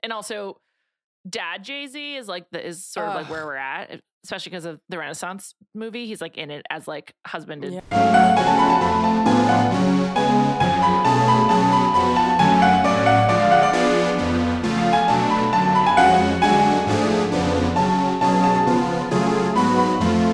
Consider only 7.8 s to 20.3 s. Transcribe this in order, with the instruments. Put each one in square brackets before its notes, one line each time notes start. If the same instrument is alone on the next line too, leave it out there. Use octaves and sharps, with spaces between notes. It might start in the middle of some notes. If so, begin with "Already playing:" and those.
[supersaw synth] G#2 F#3 A3 C#4 [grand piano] F5
[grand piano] F#5
[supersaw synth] C#3 F3 A3 C#4 F#4 [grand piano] G#5
[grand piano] A5
B5
A5
[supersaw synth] F2 F3 A3 [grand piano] B5
[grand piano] A5
[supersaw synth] A2 F3 B3 D4 F4 [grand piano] G#5
[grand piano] F#5
[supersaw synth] C#3 F#3 C#4
[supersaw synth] C#3 G#3 B3 [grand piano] G#5
[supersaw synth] F#2 C#3 F3 [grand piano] G#5
[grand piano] B5
[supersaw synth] B2 A3 C#4 G#4 [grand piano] A5
[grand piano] B5
[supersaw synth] B2 F#3 C#4 G#4 [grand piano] A5
[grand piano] B5
[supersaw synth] F2 F3 B3 F#4 [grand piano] B5
[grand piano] A5
[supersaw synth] F#2 D3 F#3 A3 C#4 [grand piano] G#5
[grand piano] F#5
[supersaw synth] A2 F#3 C#4 [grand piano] D5
[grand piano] F#5
[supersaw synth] D3 F3 G#3 [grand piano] D5
[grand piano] F5
F#5
D5
[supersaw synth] F3 B3 D4 F4 G#4
F2 F3 B3
C#3 F3 A3 F4
[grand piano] F5
G#5
[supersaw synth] B2 F#3 A3 D4 [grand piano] A5
[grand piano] B5
[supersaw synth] F#2 D3 F#3 [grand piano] A5
[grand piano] B5
G#5
[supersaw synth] F2 F3 G#3 C#4 F#4 [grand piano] F#5
[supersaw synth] F#2 D3 G#3 D4 F#4 [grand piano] G#5
[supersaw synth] G#2 F3 A3 D4 G#4
F2 C#3 F3 B3 D4
[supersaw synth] C#3 F#3 C#4 [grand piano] A5
[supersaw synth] B2 F#3 C#4 G#4 [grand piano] A5
[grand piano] A5
[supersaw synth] C#3 F3 B3 F4
C#3 F#3 A3 F4 G#4
[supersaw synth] G#2 F#3 B3 F#4 [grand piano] B5
[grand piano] B5
[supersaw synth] F2 F3 A3 F4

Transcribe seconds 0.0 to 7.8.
And also Dad Jay Z is like the is sort of like where we're at, especially because of the Renaissance movie. He's like in it as like husband and Yeah.